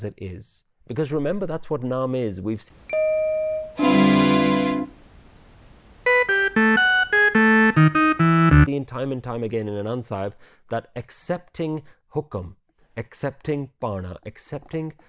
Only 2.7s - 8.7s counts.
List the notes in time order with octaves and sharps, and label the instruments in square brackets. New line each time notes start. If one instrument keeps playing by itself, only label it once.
[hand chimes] D#5 D7
[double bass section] F2 D3 G3 [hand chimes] C4 D4 [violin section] E4 F4 B4
[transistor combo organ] B4
G4
A3
F#5
G#4
A3
D#3
D#4
E3
D2